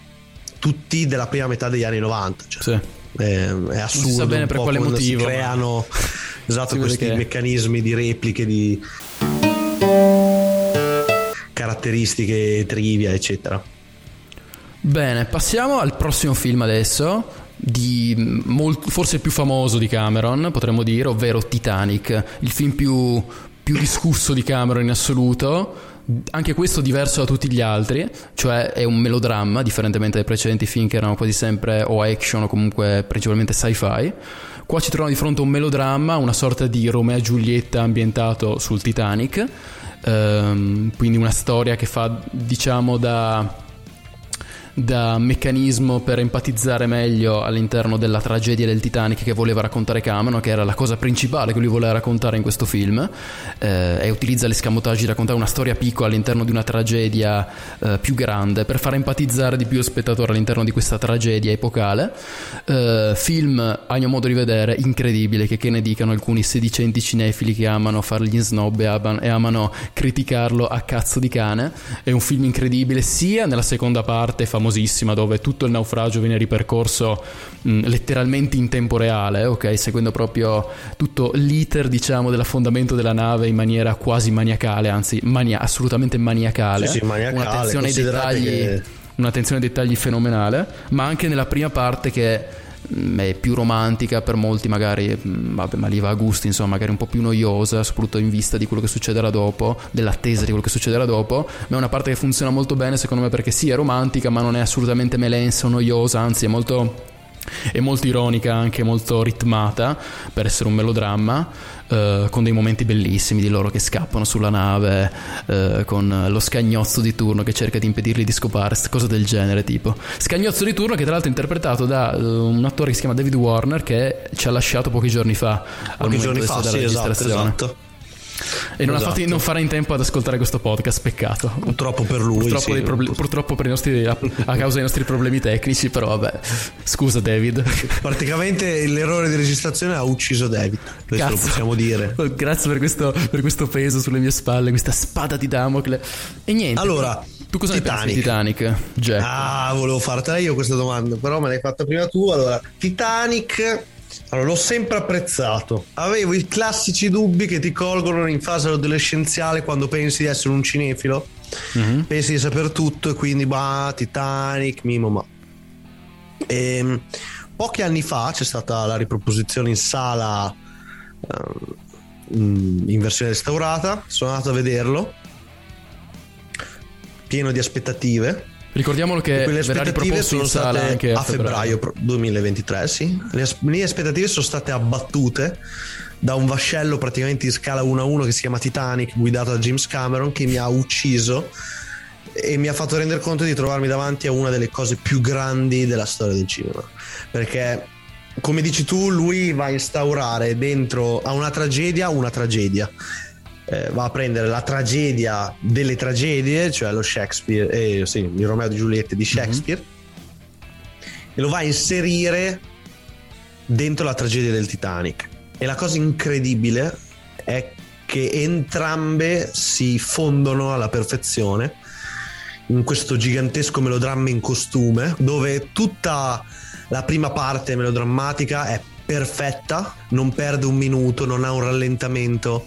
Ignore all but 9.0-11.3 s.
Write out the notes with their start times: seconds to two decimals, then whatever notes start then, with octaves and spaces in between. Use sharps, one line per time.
9.21 D2
9.43 D#4
9.81 G3
10.74 D3
11.09 E5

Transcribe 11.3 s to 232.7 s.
caratteristiche, trivia, eccetera. Bene, passiamo al prossimo film adesso. di molt- forse il più famoso di Cameron, potremmo dire, ovvero Titanic, il film più, più discusso di Cameron in assoluto. Anche questo diverso da tutti gli altri, cioè è un melodramma, differentemente dai precedenti film che erano quasi sempre o action o comunque principalmente sci-fi. Qua ci troviamo di fronte a un melodramma, una sorta di Romeo e Giulietta ambientato sul Titanic, ehm, quindi una storia che fa diciamo da da meccanismo per empatizzare meglio all'interno della tragedia del Titanic che voleva raccontare Cameron, che era la cosa principale che lui voleva raccontare in questo film, eh, e utilizza l'escamotage di raccontare una storia piccola all'interno di una tragedia eh, più grande per far empatizzare di più lo spettatore all'interno di questa tragedia epocale. Eh, film, a mio modo di vedere, incredibile, che, che ne dicano alcuni sedicenti cinefili che amano fargli in snob e amano, e amano criticarlo a cazzo di cane. È un film incredibile sia nella seconda parte, famosa famosissima dove tutto il naufragio viene ripercorso mh, letteralmente in tempo reale, ok? Seguendo proprio tutto l'iter, diciamo, dell'affondamento della nave in maniera quasi maniacale, anzi mania- assolutamente maniacale. Sì, sì, maniacale. Un'attenzione ai dettagli, che... un'attenzione ai dettagli fenomenale, ma anche nella prima parte che è più romantica per molti magari mm, vabbè ma lì va a gusti insomma magari un po' più noiosa soprattutto in vista di quello che succederà dopo dell'attesa di quello che succederà dopo. Ma è una parte che funziona molto bene secondo me perché sì è romantica ma non è assolutamente melensa o noiosa anzi è molto è molto ironica, anche molto ritmata per essere un melodramma, eh, con dei momenti bellissimi di loro che scappano sulla nave, eh, con lo scagnozzo di turno che cerca di impedirli di scopare, cose del genere tipo. Scagnozzo di turno che tra l'altro è interpretato da uh, un attore che si chiama David Warner che ci ha lasciato pochi giorni fa. Pochi giorni fa, sì, esatto, esatto. E non, esatto. non, farà in tempo ad ascoltare questo podcast, peccato. Purtroppo per lui. Purtroppo, sì, proble- purtroppo per nostri, a, a, causa dei nostri problemi tecnici, però vabbè. Scusa David. Praticamente l'errore di registrazione ha ucciso David, questo Cazzo. lo possiamo dire. Grazie per questo, per questo, peso sulle mie spalle, questa spada di Damocle. E niente. Allora, tu cosa Titanic. ne pensi di Titanic, Jack? Ah, volevo fartela io questa domanda, però me l'hai fatta prima tu. Allora, Titanic allora, l'ho sempre apprezzato. Avevo i classici dubbi che ti colgono in fase adolescenziale quando pensi di essere un cinefilo. Mm-hmm. Pensi di sapere tutto e quindi, bah, Titanic, Mimo, ma. E, ehm, pochi anni fa c'è stata la riproposizione in sala uh, in versione restaurata. Sono andato a vederlo, pieno di aspettative Ricordiamolo che le aspettative sono state anche a febbraio, febbraio 2023, sì. Le, le aspettative sono state abbattute da un vascello praticamente in scala 1 a 1 che si chiama Titanic, guidato da James Cameron, che mi ha ucciso e mi ha fatto rendere conto di trovarmi davanti a una delle cose più grandi della storia del cinema. Perché, come dici tu, lui va a instaurare dentro a una tragedia una tragedia eh, va a prendere la tragedia delle tragedie, cioè lo Shakespeare, eh, sì, il Romeo di Giulietta di Shakespeare, mm-hmm. e lo va a inserire dentro la tragedia del Titanic. E la cosa incredibile è che entrambe si fondono alla perfezione in questo gigantesco melodramma in costume, dove tutta la prima parte melodrammatica è perfetta, non perde un minuto, non ha un rallentamento.